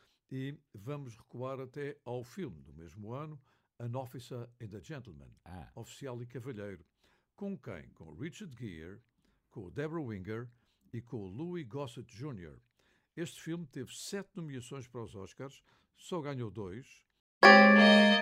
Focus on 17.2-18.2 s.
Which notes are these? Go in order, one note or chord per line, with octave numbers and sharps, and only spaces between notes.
G#3 C4 G4 C#5 G#6 A6 D7
A#3 D#5